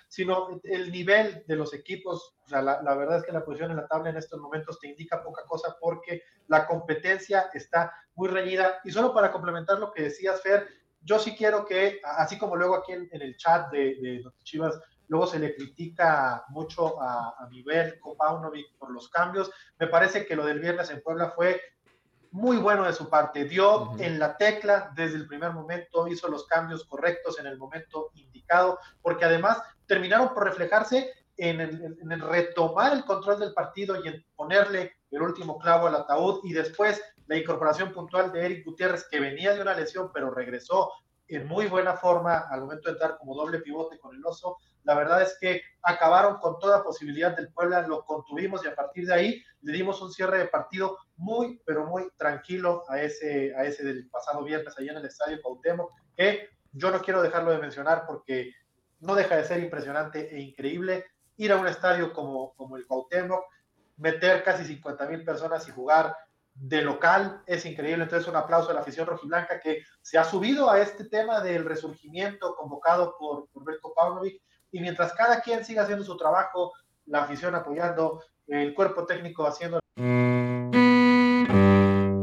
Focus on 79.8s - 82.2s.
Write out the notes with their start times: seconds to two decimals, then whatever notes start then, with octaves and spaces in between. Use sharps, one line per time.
79.99 B2
80.74 B3
81.49 G2